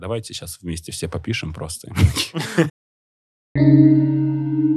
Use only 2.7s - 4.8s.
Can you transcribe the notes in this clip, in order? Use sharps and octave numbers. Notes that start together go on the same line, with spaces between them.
C#3 D4 D#4